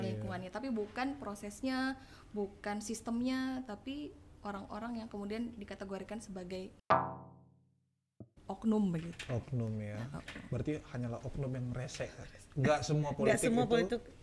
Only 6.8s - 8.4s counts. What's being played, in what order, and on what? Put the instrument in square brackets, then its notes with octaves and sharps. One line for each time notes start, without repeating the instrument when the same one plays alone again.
[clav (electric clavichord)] F#2 C3 E3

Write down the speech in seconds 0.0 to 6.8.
Iya. lingkungannya tapi bukan prosesnya bukan sistemnya tapi orang-orang yang kemudian dikategorikan sebagai